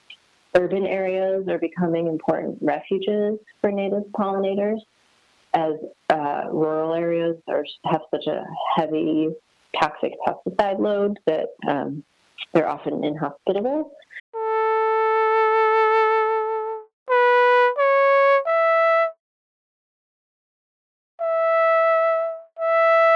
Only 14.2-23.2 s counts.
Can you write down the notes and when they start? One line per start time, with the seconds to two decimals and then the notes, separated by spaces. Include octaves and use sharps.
14.35 A4
17.09 B4
17.78 C#5
18.46 E5
21.21 E5
22.59 E5